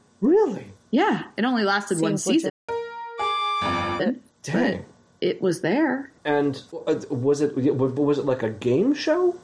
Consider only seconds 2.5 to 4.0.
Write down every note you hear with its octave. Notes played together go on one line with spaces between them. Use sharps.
A#4
G#4 D6
G1 F2